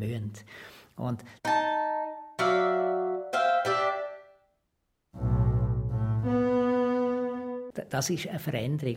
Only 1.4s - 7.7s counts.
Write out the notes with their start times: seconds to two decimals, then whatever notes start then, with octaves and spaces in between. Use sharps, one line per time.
1.45 D#4 A5
2.39 F#3 D5 E5 F5
3.33 C5 E5 F5 G5
3.65 D4 G4 E5
5.16 B1 A2
5.90 A2
6.27 B3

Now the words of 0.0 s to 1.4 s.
müssen. Und